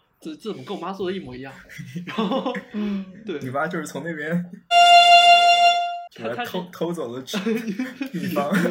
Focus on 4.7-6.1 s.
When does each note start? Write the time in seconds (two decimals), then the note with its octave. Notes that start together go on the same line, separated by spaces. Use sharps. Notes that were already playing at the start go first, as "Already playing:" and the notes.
Already playing: F5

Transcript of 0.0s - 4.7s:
这这怎么跟我妈做的一模一样？然后，嗯， 对，你妈就是从那边